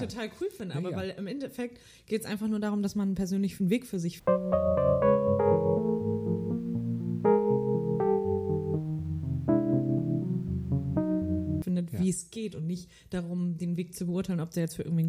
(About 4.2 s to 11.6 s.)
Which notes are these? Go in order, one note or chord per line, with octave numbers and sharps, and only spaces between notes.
F#3 C5 D5
E2 C#5 D#5
C#3 C5 D5
G#3 B4 C#5
G2
G#4 A#4
E3
A3
G#2
F3
A#3
A#2
F3
G#3 G#4 A#4
C3
E3
G3 G4 A4
F#2
D#3
D#3
F2
C3
G#3 D4 E4
C3
E3
F#3
E2
C#3
F#3 D#4
F2
D3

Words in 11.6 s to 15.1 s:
findet, Ja. wie es geht und nicht darum, den Weg zu beurteilen, ob der jetzt für irgendwen